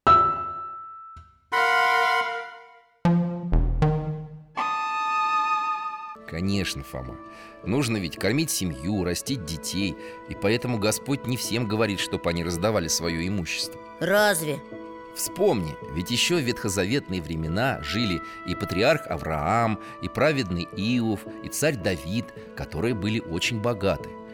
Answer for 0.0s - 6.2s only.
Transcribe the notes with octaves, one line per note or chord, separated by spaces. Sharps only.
E6
A#4 F5 F#5 B5 C6
F3
E1
D#3
A5 D#6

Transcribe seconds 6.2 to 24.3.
Конечно, Фома. Нужно ведь кормить семью, растить детей, и поэтому Господь не всем говорит, чтобы они раздавали свое имущество. Разве? Вспомни, ведь еще в ветхозаветные времена жили и патриарх Авраам, и праведный Иов, и царь Давид, которые были очень богаты.